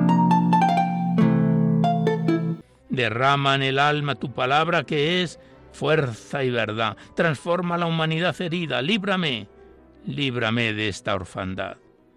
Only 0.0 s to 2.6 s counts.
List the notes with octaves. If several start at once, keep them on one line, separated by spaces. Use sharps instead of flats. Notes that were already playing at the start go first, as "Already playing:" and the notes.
Already playing: C3 F3 A#3 D4
A#5
A5
A5
G5
F5
G5
C3 E3 A3
F5
A4
E4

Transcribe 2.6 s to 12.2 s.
Derrama en el alma tu palabra que es fuerza y verdad. Transforma la humanidad herida, líbrame, líbrame de esta orfandad.